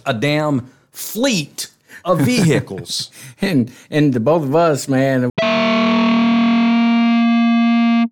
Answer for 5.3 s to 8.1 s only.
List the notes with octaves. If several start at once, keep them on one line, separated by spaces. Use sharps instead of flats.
A#3 E5